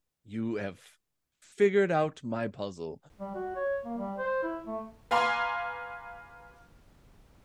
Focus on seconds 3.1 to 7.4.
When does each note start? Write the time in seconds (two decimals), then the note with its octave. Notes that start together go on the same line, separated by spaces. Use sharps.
3.20 G3
3.35 F#4
3.56 C#5
3.85 A#3
3.98 G3
4.18 C5
4.43 E4
4.67 A3
5.11 B4 F5 G#5 A#5 C6 D6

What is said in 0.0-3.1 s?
you have figured out my puzzle.